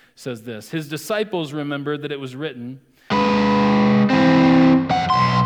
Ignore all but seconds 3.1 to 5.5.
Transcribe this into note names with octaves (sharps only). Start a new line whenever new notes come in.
G#3 B4
E3 C4
F2 F#5
B1 C6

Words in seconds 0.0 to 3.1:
says this His disciples remembered that it was written,